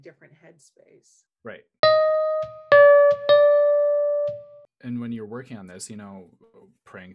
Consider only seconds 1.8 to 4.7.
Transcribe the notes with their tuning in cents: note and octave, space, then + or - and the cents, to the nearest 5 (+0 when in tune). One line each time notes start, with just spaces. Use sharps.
D#5 +5
D5 -35
D5 -10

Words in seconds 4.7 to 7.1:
And when you're working on this, you know, praying